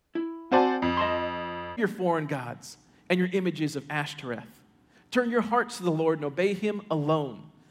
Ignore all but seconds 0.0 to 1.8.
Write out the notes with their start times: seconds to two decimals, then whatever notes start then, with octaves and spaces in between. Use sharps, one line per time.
0.15 E4
0.52 C4 F#4 C5 D5 G#5 A5
0.82 F2
0.97 D#5 A5 C6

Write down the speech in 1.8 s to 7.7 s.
your foreign gods and your images of Ashtoreth. Turn your hearts to the Lord and obey him alone.